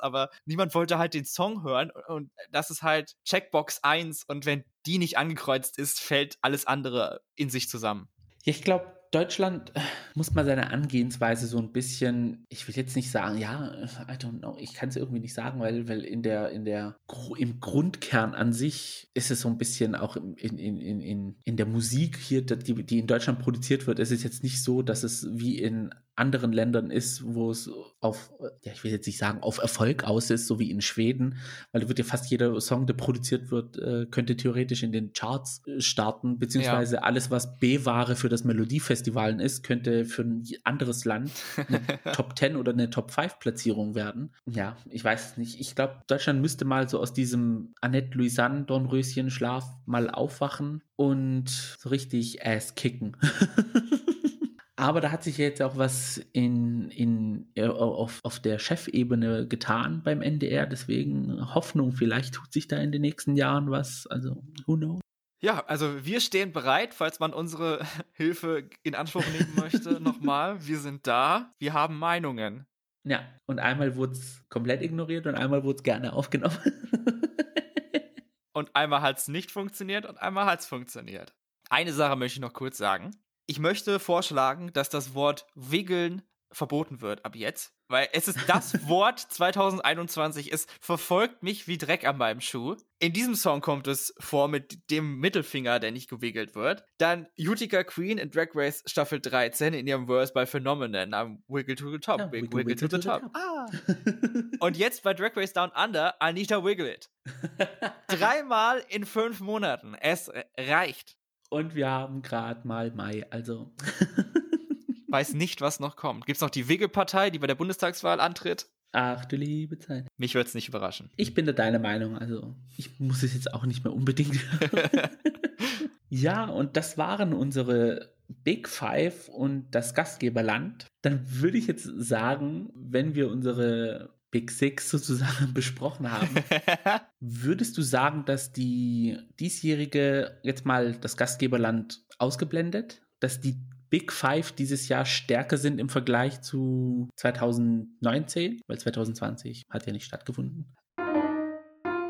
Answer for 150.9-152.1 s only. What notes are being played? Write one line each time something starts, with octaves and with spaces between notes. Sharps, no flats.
F4
D#4
D4
D#4
F4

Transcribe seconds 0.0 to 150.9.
aber niemand wollte halt den Song hören. Und das ist halt Checkbox 1. Und wenn die nicht angekreuzt ist, fällt alles andere in sich zusammen. Ja, ich glaube, Deutschland äh, muss mal seine Angehensweise so ein bisschen, ich will jetzt nicht sagen, ja, I don't know, ich kann es irgendwie nicht sagen, weil, weil in der, in der, im Grundkern an sich ist es so ein bisschen auch in, in, in, in, in der Musik hier, die, die in Deutschland produziert wird, ist es jetzt nicht so, dass es wie in anderen Ländern ist, wo es auf, ja, ich will jetzt nicht sagen, auf Erfolg aus ist, so wie in Schweden, weil da wird ja fast jeder Song, der produziert wird, äh, könnte theoretisch in den Charts äh, starten, beziehungsweise ja. alles, was B-Ware für das Melodiefestivalen ist, könnte für ein anderes Land eine Top 10 oder eine Top 5 Platzierung werden. Ja, ich weiß es nicht. Ich glaube, Deutschland müsste mal so aus diesem Annette Louisanne Dornröschen Schlaf mal aufwachen und so richtig Ass kicken. Aber da hat sich jetzt auch was in, in, äh, auf, auf der Chefebene getan beim NDR. Deswegen Hoffnung, vielleicht tut sich da in den nächsten Jahren was. Also, who knows? Ja, also wir stehen bereit, falls man unsere Hilfe in Anspruch nehmen möchte. Nochmal, wir sind da, wir haben Meinungen. Ja, und einmal wurde es komplett ignoriert und einmal wurde es gerne aufgenommen. und einmal hat es nicht funktioniert und einmal hat es funktioniert. Eine Sache möchte ich noch kurz sagen ich möchte vorschlagen, dass das Wort wiggeln verboten wird ab jetzt, weil es ist das Wort 2021. Es verfolgt mich wie Dreck an meinem Schuh. In diesem Song kommt es vor mit dem Mittelfinger, der nicht gewiggelt wird. Dann Utica Queen in Drag Race Staffel 13 in ihrem Verse bei Phenomenon am Wiggle to the Top. Ja, wiggle, wiggle, wiggle, to, to, the, top. top. Ah. Und jetzt bei Drag Race Down Under, Anita Wiggle It. Dreimal in fünf Monaten. Es reicht. Und wir haben gerade mal Mai, also. Weiß nicht, was noch kommt. Gibt es noch die Wigge-Partei, die bei der Bundestagswahl antritt? Ach du liebe Zeit. Mich würde es nicht überraschen. Ich bin da deiner Meinung, also ich muss es jetzt auch nicht mehr unbedingt. ja, und das waren unsere Big Five und das Gastgeberland. Dann würde ich jetzt sagen, wenn wir unsere Big Six sozusagen besprochen haben. Würdest du sagen, dass die diesjährige, jetzt mal das Gastgeberland ausgeblendet, dass die Big Five dieses Jahr stärker sind im Vergleich zu 2019? Weil 2020 hat ja nicht stattgefunden.